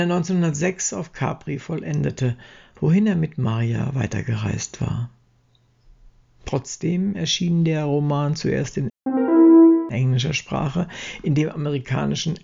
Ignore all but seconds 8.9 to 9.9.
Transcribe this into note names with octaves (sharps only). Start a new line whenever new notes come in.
C4
A#4
E4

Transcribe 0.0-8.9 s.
1906 auf Capri vollendete, wohin er mit Maria weitergereist war. Trotzdem erschien der Roman zuerst in